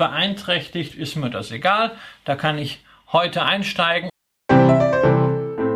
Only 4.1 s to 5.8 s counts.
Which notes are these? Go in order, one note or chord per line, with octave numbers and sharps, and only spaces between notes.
C3 E3 G3 C4 G4 C5
E5
D5
C5
C3 E3 G3 C4 A4
A2 A3 C4